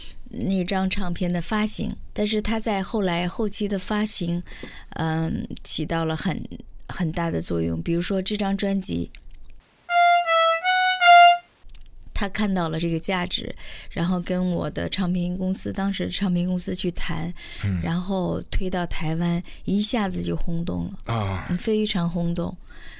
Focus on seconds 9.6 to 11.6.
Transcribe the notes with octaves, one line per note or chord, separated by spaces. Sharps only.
F5
E5
F#5
F5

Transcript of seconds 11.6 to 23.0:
他看到了这个价值，然后跟我的唱片公司，当时唱片公司去谈，然后推到台湾，一下子就轰动了啊，非常轰动，